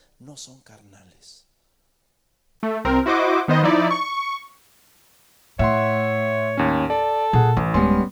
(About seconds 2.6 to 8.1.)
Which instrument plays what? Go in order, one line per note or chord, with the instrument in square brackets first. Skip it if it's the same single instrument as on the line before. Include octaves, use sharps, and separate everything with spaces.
[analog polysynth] A3
C2 C4 A#4
E4 F#4 C5 D#5 D6
D#3 B3 C5 D#5
F3 D#4 E4 D5
C#6
[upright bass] A2 [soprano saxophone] C#5 [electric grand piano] E5 F#5 C6
[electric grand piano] D#2 C#4
[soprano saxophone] A4 [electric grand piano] D5
[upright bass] A#2 [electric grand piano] G#4 F#5
[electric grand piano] A1 [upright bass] E3
[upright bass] D1 G#3 [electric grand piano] G3 B3 C6 [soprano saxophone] C#4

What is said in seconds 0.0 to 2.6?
no son carnales